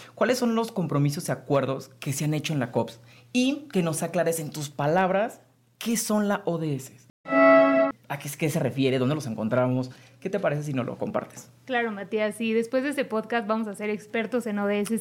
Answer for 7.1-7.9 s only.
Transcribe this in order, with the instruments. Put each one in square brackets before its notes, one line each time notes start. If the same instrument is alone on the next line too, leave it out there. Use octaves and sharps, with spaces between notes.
[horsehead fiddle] C#4 E5